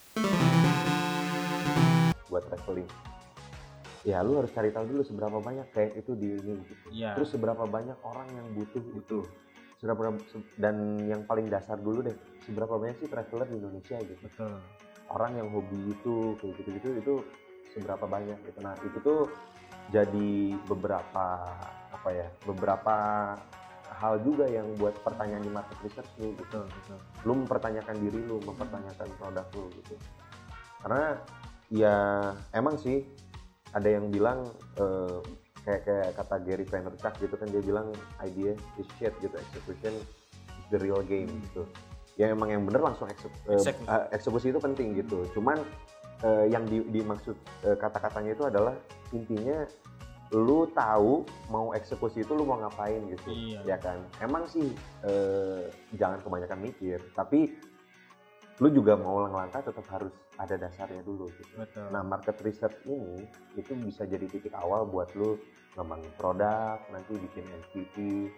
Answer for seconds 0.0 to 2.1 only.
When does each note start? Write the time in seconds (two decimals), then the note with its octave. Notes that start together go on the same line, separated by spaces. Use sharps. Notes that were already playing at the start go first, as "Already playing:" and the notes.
0.16 A3
0.24 G3
0.33 F3
0.40 C3 E3
0.53 E3
0.63 D3 F3
0.85 D3 F3
1.66 D3
1.76 C3 E3